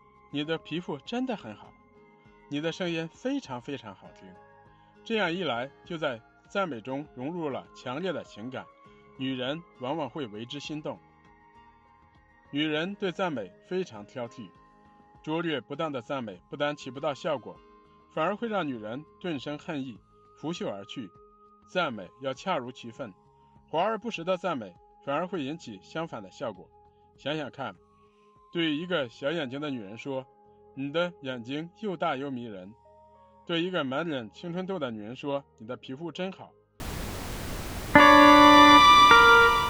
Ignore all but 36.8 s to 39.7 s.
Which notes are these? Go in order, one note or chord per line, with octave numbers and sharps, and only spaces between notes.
D4 C#5 B5 D6
A#4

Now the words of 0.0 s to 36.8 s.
你的皮肤真的很好。你的声音非常非常好听，这样一来，就在赞美中融入了强烈的情感，女人往往会为之心动。女人对赞美非常挑剔，拙劣不当的赞美不但起不到效果，反而会让女人顿生恨意，拂袖而去。赞美要恰如其分，华而不实的赞美反而会引起相反的效果。想想看，对一个小眼睛的女人说。你的眼睛又大又迷人，对一个满脸青春痘的女人说：“你的皮肤真好”，